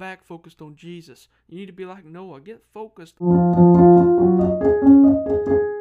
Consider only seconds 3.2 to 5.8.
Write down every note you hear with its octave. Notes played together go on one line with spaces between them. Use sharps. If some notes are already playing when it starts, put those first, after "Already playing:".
Already playing: F3
F4
F3
F4
F4
F#3
D#5
G#4
C#4
D#5
G#4
G#4